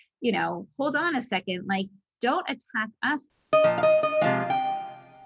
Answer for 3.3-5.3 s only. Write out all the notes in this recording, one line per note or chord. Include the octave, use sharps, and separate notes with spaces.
D#5
A#2 F3
F5
D#5
D#5
C3 F3 G#3 F5
G5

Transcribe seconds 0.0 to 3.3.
You know, hold on a second. Like, don't attack us.